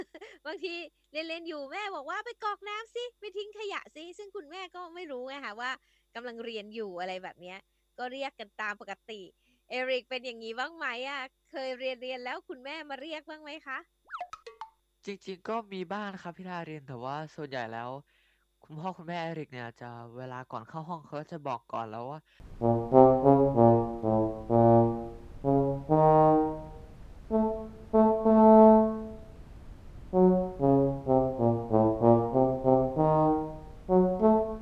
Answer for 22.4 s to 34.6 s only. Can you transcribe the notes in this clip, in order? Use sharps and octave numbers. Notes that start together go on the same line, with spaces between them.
A#2
C3
C#3
A#2
A2
A#2
C#3
D#3
A3
A3
A3
F#3
C#3
C3
A#2
A2
A#2
C3
C3
D#3
F#3
A3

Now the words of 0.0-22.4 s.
บางทีเรียนเรียนอยู่แม่บอกว่าไปกรอกน้ำสิไปทิ้งขยะสิซึ่งคุณแม่ก็ไม่รู้ไงคะว่ากำลังเรียนอยู่อะไรแบบเนี้ยก็เรียกกันตามปกติเอริกเป็นอย่างนี้บ้างไหมอะเคยเรียนเรียนแล้วคุณแม่มาเรียกบ้างไหมคะจริงๆก็มีบ้างครับพี่ทารินแต่ว่าส่วนใหญ่แล้วคุณพ่อคุณแม่เอริกเนี่ยจะเวลาก่อนเข้าห้องเขาก็จะบอกก่อนแล้วว่า